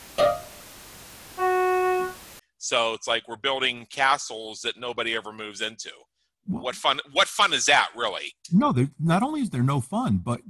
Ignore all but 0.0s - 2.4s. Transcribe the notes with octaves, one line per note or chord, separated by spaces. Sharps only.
D5 D#5 F5
F#4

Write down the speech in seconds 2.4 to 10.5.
So it's like we're building castles that nobody ever moves into. What fun what fun is that really no not only is there no fun but